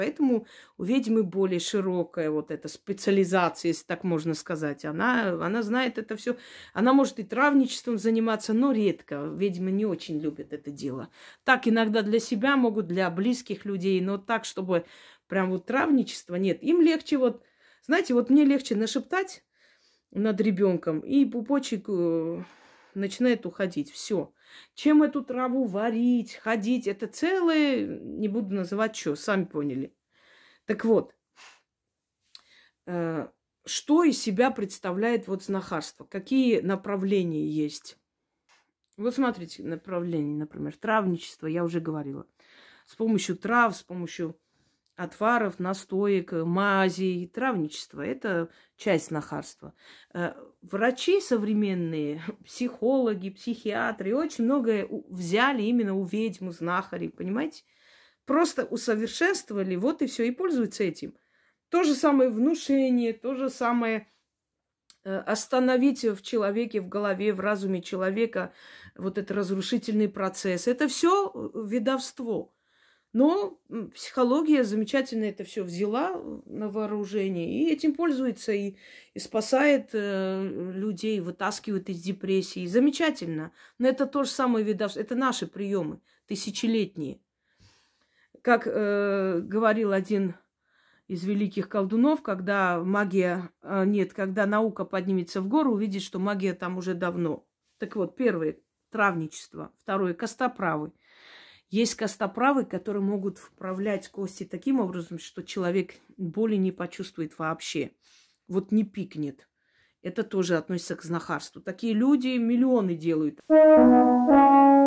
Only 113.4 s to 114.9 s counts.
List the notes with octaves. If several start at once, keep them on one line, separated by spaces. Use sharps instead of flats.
D#4
B3
D#4
C#4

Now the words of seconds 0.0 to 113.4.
Поэтому у ведьмы более широкая вот эта специализация, если так можно сказать. Она, она знает это все. Она может и травничеством заниматься, но редко. Ведьмы не очень любят это дело. Так иногда для себя могут, для близких людей, но так, чтобы прям вот травничество нет. Им легче вот, знаете, вот мне легче нашептать над ребенком, и пупочек э, начинает уходить. Все. Чем эту траву варить, ходить, это целое, не буду называть что, сами поняли. Так вот, э, что из себя представляет вот знахарство? Какие направления есть? Вот смотрите, направление, например, травничество, я уже говорила. С помощью трав, с помощью отваров, настоек, мазей, травничества. Это часть нахарства. Э, врачи современные, психологи, психиатры очень многое взяли именно у ведьм, знахарей, понимаете? Просто усовершенствовали, вот и все, и пользуются этим. То же самое внушение, то же самое э, остановить в человеке, в голове, в разуме человека вот этот разрушительный процесс. Это все ведовство. Но психология замечательно это все взяла на вооружение и этим пользуется и, и спасает э, людей, вытаскивает из депрессии. Замечательно. Но это то же самое видовство. Это наши приемы, тысячелетние. Как э, говорил один из великих колдунов, когда магия, э, нет, когда наука поднимется в гору, увидит, что магия там уже давно. Так вот, первое– травничество, второе– костоправы– есть костоправы, которые могут вправлять кости таким образом, что человек боли не почувствует вообще. Вот не пикнет. Это тоже относится к знахарству. Такие люди миллионы делают.